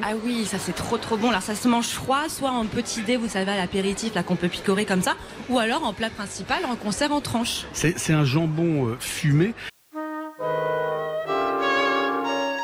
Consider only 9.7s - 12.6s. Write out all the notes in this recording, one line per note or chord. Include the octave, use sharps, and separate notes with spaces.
D#4
D2 G#2 D#3 B4 D#5
D3 D#3 C#4 F4 G4 E5
C#5
C#5 A#5